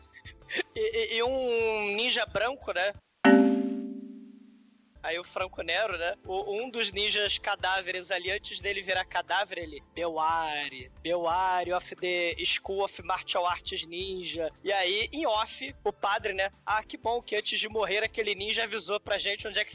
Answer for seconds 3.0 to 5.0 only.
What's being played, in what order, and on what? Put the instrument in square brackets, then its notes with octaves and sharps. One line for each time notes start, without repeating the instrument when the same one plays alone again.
[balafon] G#3 A#3 C4 C#4 G4 D5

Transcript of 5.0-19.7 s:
Aí o Franco Nero, né? O- um dos ninjas cadáveres ali, antes dele virar cadáver, ele. Beware, Beware of the School of Martial Arts Ninja. E aí, em off, o padre, né? Ah, que bom que antes de morrer aquele ninja avisou pra gente onde é que